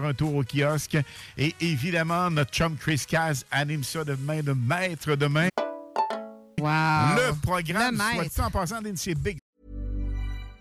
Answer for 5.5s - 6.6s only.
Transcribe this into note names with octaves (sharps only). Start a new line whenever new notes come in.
D4 E4 B4
A5 A#5
A3 C#4